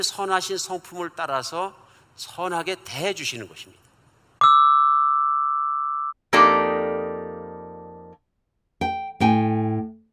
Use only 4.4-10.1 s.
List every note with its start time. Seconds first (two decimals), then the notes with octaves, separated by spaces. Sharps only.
4.41 D6 E6
6.33 F2 A#3 D#4 G4 A4 D5
8.81 G5
9.20 A2 G5 G#5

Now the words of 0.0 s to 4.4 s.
선하신 성품을 따라서 선하게 대해 주시는 것입니다.